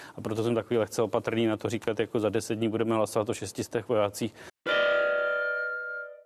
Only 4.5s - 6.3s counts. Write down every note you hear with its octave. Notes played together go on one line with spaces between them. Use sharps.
B4 D5 D#5 F6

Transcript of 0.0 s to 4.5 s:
A proto jsem takový lehce opatrný na to říkat, jako za deset dní budeme hlasovat o šestistech vojácích.